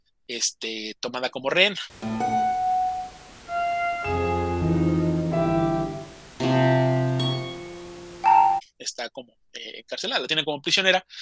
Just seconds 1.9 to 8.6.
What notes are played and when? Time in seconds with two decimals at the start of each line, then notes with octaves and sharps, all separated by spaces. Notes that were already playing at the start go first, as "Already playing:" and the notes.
2.02 A2
2.20 F#5
3.48 F5
4.04 F2 F3 G#4 E7
4.62 E3 D#4
5.32 G1 E4 G4 E5
6.40 C3 F3
7.19 C#6
8.24 G5 A5 A#5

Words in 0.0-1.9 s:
este, tomada como rehén,